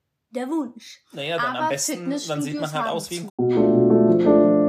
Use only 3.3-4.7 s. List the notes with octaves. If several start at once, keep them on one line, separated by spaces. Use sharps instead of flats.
B2
A3 D4 F4
B2
A3 D4 F4
F3
A3 D4 F4 A4
F3